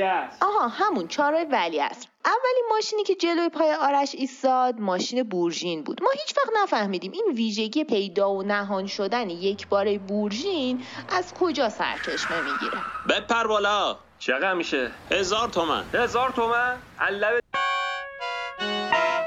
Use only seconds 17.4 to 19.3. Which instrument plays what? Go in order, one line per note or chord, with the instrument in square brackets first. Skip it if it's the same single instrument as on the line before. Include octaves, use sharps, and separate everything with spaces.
[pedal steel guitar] C#5 [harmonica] F#5 G5
[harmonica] B4 F5
[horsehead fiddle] G#3 [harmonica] F#4 F#5
[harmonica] E4 F4 B4 [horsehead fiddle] E5 [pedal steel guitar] F5 A#5